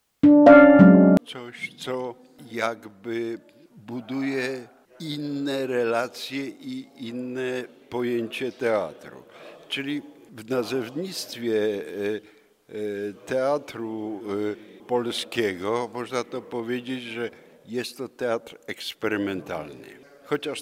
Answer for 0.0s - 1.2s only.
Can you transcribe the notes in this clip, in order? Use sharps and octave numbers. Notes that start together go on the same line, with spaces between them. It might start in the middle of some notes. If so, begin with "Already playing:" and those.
D4
C#4 D5 F5
F#3 G#3 C4